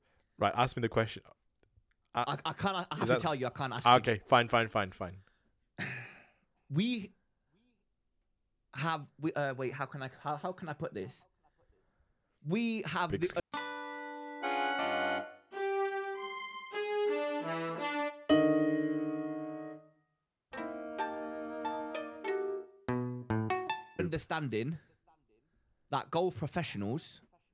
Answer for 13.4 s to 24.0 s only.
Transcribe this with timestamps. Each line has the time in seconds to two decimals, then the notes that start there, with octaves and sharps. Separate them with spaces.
13.54 D4 B4
14.43 C#4 F4 G#4 F#5 F#6
14.79 G2 D4 F4 D#5
15.54 G4
16.17 C6
16.72 G#4
17.08 D4
17.45 E3
17.79 D4
18.29 D3 D#3 D#5 F#7
20.53 A#3 C4 D#4 E4
20.98 G4 A5
21.65 A5
21.95 D5 D#5
22.24 F#4 G4 A4
22.89 B2
23.30 A2
23.50 F#4
23.70 A5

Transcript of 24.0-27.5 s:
understanding that golf professionals